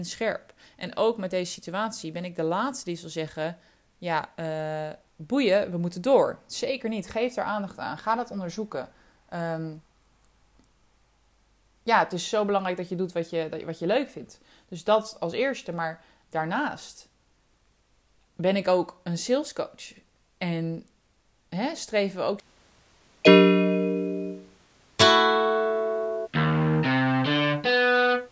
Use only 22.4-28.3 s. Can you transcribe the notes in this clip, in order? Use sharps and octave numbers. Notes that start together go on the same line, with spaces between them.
F#3 D4 G4 A#4 D#5 D#7
A3 E4 F#4
D#2
C3
D3
B3